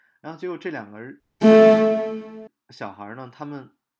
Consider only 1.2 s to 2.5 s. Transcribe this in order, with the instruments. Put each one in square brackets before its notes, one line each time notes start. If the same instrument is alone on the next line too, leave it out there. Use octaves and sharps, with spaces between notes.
[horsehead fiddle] A3